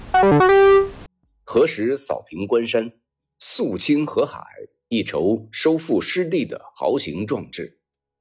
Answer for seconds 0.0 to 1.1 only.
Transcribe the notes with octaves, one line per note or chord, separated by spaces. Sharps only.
F#4
G3
D3
F#4
G4